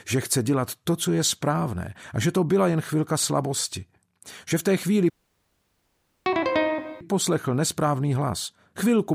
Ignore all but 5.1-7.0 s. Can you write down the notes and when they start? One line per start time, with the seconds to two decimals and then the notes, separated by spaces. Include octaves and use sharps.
6.26 F#4
6.36 E4
6.46 C5
6.56 D#4